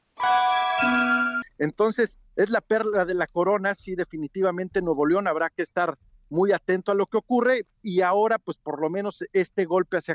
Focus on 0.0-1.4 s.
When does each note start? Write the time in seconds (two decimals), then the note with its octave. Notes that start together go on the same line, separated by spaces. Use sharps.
0.20 E5 F#5 B5 D6 G#6
0.78 B3 F6 D#7 E7